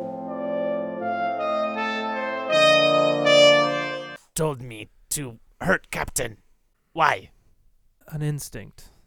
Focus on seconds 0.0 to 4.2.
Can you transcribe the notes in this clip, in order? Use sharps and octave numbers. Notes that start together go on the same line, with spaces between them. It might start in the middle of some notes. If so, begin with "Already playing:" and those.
Already playing: A2 F3 C4
D5
A2 A3 C4 F5
D#5
A4
C5
D3 F3 A#3 D#5
D#5
D5
C5